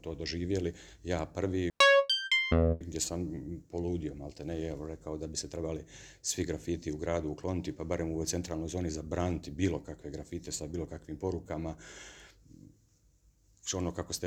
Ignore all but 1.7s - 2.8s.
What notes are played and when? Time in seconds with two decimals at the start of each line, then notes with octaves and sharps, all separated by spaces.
1.80 C#5
2.10 G6
2.31 C6
2.52 E2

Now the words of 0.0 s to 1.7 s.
to doživjeli. Ja prvi,